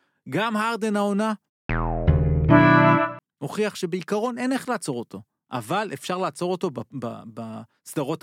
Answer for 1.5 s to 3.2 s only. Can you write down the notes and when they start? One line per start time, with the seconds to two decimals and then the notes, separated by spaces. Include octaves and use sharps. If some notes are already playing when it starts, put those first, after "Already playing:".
1.69 E1
2.07 D#2 C#3
2.48 B2 D#3 F#3 D4 E4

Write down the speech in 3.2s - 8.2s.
הוכיח שבעיקרון אין איך לעצור אותו, אבל אפשר לעצור אותו בסדרות